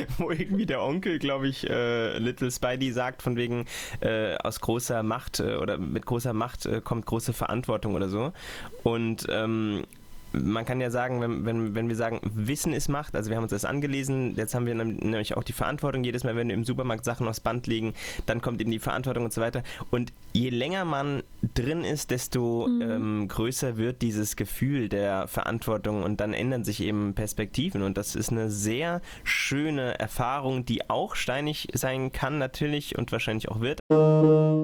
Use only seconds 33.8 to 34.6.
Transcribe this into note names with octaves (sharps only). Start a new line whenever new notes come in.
D#3
D#3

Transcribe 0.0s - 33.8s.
wo irgendwie der Onkel, glaube ich, äh, Little Spidey sagt, von wegen äh, aus großer Macht äh, oder mit großer Macht äh, kommt große Verantwortung oder so. Und ähm, man kann ja sagen, wenn, wenn, wenn wir sagen, Wissen ist Macht, also wir haben uns das angelesen, jetzt haben wir nämlich auch die Verantwortung, jedes Mal, wenn wir im Supermarkt Sachen aufs Band legen, dann kommt eben die Verantwortung und so weiter. Und je länger man drin ist, desto mhm. ähm, größer wird dieses Gefühl der Verantwortung und dann ändern sich eben Perspektiven und das ist eine sehr schöne Erfahrung, die auch steinig sein kann natürlich und wahrscheinlich auch wird